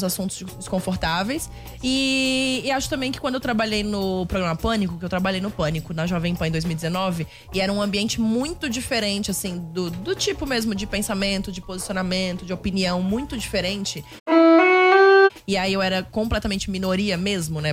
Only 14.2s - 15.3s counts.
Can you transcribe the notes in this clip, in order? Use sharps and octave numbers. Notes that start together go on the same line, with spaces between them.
E4
F#4
G4